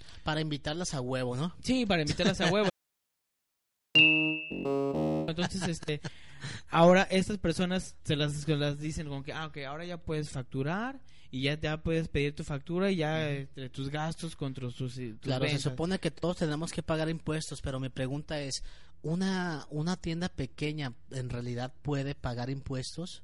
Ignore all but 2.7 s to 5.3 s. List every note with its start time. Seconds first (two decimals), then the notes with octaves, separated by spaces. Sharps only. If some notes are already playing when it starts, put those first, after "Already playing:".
3.95 D#3 E7 F7
4.50 F#1
4.65 C#3
4.94 D#2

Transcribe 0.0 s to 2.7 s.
Para invitarlas a huevo, ¿no? Sí, para invitarlas a huevo.